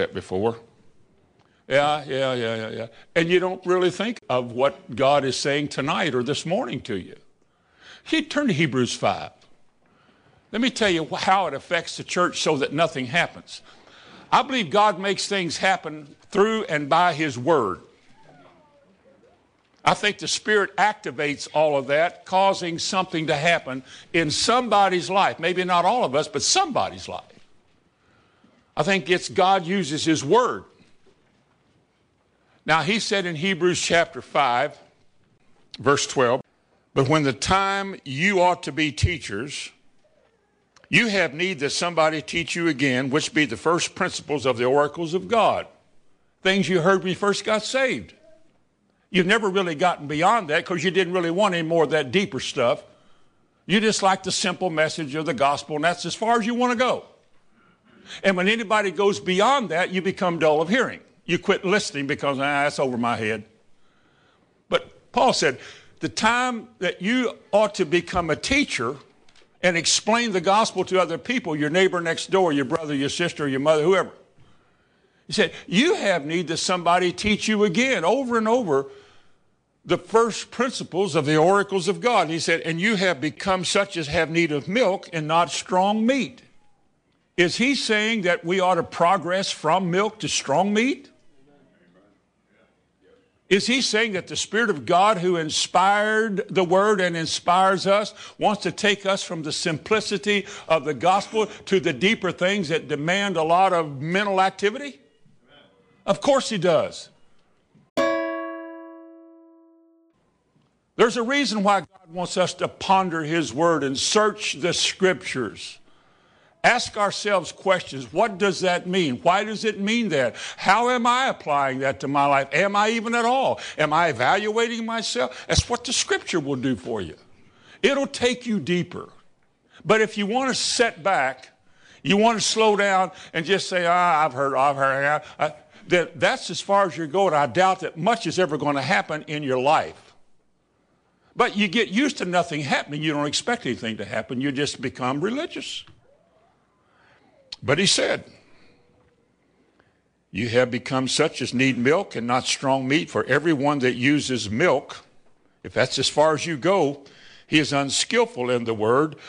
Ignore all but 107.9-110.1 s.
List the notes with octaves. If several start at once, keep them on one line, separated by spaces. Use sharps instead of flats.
E4 C#5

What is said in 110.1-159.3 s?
There's a reason why God wants us to ponder His Word and search the Scriptures. Ask ourselves questions. What does that mean? Why does it mean that? How am I applying that to my life? Am I even at all? Am I evaluating myself? That's what the Scripture will do for you. It'll take you deeper. But if you want to set back, you want to slow down and just say, ah, I've heard, I've heard, that that's as far as you're going. I doubt that much is ever going to happen in your life. But you get used to nothing happening. You don't expect anything to happen. You just become religious. But he said, You have become such as need milk and not strong meat, for everyone that uses milk, if that's as far as you go, he is unskillful in the word